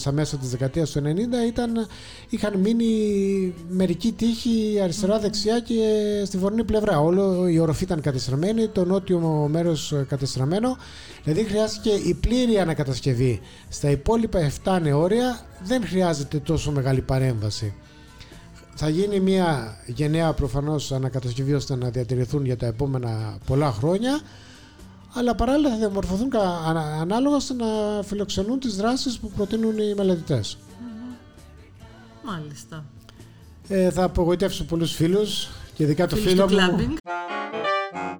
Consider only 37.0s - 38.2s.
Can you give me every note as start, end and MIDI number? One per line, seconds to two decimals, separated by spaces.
37.07 37.24 53
37.28 37.46 56
37.28 37.46 61
37.28 37.46 62
37.28 37.46 65
37.28 37.46 66
37.52 37.61 46
37.52 37.61 50
37.52 37.61 52
37.52 37.61 57
37.64 37.85 67
37.64 37.85 74
37.93 38.11 42
37.93 38.11 51
37.93 38.11 53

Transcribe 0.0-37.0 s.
στα μέσα της δεκαετίας του 90, ήταν, είχαν μείνει μερικοί τείχοι αριστερά-δεξιά και στη βορεινή πλευρά. Όλο η οροφή ήταν κατεστραμμένη, το νότιο μέρος κατεστραμμένο. Δηλαδή, χρειάστηκε η πλήρη ανακατασκευή. Στα υπόλοιπα 7 νεόρια δεν χρειάζεται τόσο μεγάλη παρέμβαση. Θα γίνει μια γενναία προφανώς ανακατασκευή ώστε να διατηρηθούν για τα επόμενα πολλά χρόνια αλλά παράλληλα θα διαμορφωθούν ανάλογα ώστε να φιλοξενούν τις δράσεις που προτείνουν οι μελετητες Μάλιστα. Ε, θα απογοητεύσω πολλούς φίλους και ειδικά το φίλο του μου,